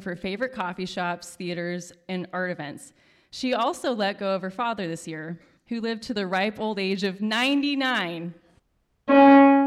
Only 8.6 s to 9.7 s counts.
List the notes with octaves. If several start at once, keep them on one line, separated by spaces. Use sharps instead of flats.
C#4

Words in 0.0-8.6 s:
her favorite coffee shops, theaters, and art events. She also let go of her father this year, who lived to the ripe old age of 99.